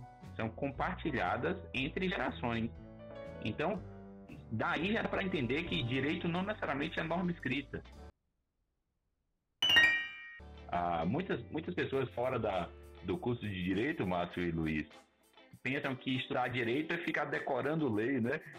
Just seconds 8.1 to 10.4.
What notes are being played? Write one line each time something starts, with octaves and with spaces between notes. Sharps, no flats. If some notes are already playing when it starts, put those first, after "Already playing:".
F#7
F7
A#6
D7